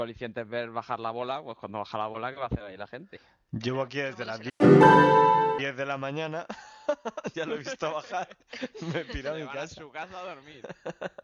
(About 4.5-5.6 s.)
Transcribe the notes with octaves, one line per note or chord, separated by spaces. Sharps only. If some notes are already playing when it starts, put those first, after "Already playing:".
D3 D#3 F3 G3 B3 D4
A4 C5 A5 B5 G6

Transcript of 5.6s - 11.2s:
10 de la mañana, ya lo he visto bajar, me he pirado a casa. su casa a dormir.